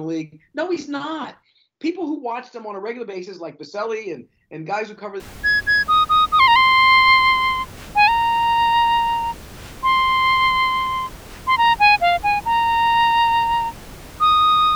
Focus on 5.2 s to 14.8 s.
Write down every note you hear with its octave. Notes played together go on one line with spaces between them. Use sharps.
G#6
G#6
D#6
D#6
D#6
C6
A#5
C6
G#5
A#5
C6
C6
A#5
G#5
F5
G#5
A#5
D#6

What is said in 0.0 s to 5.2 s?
the league. No, he's not. People who watch him on a regular basis, like Boselli and and guys who cover